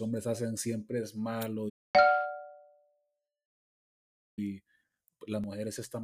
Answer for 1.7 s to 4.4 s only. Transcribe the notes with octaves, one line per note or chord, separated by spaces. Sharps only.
D5 F#5 F6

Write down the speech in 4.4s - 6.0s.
y las mujeres se están